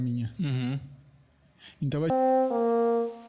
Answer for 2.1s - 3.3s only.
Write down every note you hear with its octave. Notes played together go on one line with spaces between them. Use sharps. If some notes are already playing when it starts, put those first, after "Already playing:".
Already playing: C4
A#3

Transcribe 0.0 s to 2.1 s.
minha? Uhum. Então a